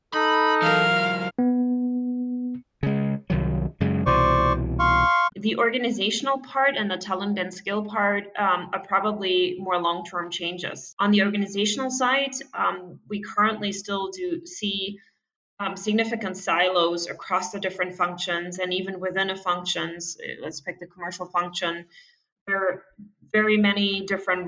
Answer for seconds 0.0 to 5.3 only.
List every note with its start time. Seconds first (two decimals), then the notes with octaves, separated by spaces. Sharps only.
0.14 D#4 A4 B5
0.62 E3 F#3 A#4 F5
1.39 B3
2.83 C#3 G#3
3.30 C2 D#3 F#3
3.80 F#2 C#3 G#3
4.06 C2 B2 E3 C5 D5 C#6
4.79 F5 C6 C#6